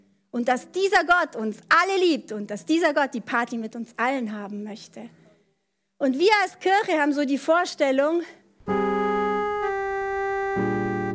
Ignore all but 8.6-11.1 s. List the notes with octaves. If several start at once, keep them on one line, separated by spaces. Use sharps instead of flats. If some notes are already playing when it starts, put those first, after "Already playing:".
G3 C4 G4 G#4
G4
A#2 G3 D4 G#4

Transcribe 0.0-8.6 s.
Und dass dieser Gott uns alle liebt und dass dieser Gott die Party mit uns allen haben möchte. Und wir als Kirche haben so die Vorstellung,